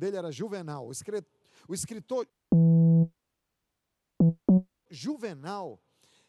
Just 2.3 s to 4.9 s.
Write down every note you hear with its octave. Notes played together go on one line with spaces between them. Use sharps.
E3
E3
F#3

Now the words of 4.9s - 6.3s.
Juvenal,